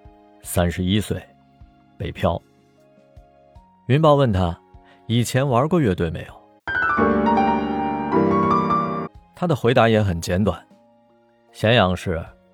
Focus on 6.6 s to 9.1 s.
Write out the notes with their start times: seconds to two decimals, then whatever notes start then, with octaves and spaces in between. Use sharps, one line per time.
6.68 G6
6.75 F#6
6.82 E6
6.89 D6
6.97 D2 D3 G3 A#3 C#6
7.26 A#5
7.37 G5
7.47 A#5
8.12 G2 E3 G3 A#3 B5
8.31 C#6
8.43 C#6
8.51 D6
8.70 D6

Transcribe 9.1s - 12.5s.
他的回答也很简短：咸阳市，